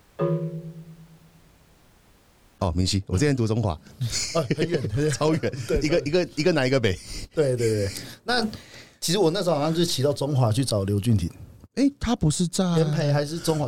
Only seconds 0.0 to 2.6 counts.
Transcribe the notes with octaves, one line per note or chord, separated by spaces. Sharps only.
D#3 E3 F4 G#4 C#5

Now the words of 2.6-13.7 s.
哦，明星，我之前读中华，哦，很远， 超远，一个一个一个南一个北。对对对，那其实我那时候好像就骑到中华去找刘俊廷。哎，他不是在原培还是中华？